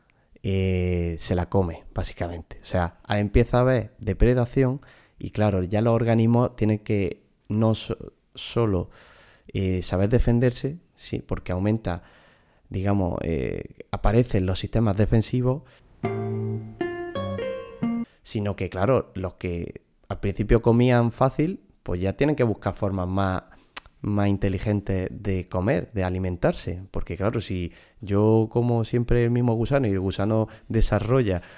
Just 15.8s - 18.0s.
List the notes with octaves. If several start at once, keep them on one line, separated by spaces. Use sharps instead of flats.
A2 G4 F5
F4
G2 C#5
A#4 C5
A#3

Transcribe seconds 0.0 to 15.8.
eh, se la come, básicamente. O sea, empieza a haber depredación y claro, ya los organismos tienen que no so- solo eh, saber defenderse, sí, porque aumenta, digamos, eh, aparecen los sistemas defensivos,